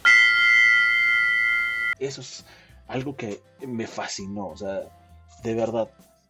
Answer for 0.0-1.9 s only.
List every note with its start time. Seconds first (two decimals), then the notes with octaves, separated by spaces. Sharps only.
0.05 F6 B6 C7